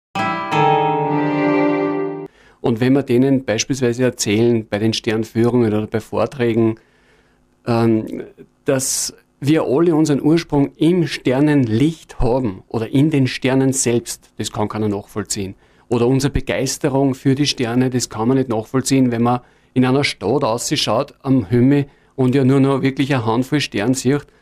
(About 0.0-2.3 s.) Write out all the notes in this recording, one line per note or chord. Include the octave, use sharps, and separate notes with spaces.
G3 E4
D3 D#3 G#4 A4
F3 D4 G4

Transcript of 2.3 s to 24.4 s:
Und wenn wir denen beispielsweise erzählen, bei den Sternführungen oder bei Vorträgen, ähm, dass wir alle unseren Ursprung im Sternenlicht haben oder in den Sternen selbst, das kann keiner nachvollziehen. Oder unsere Begeisterung für die Sterne, das kann man nicht nachvollziehen, wenn man in einer Stadt ausschaut am Himmel und ja nur noch wirklich eine Handvoll Sterne sieht,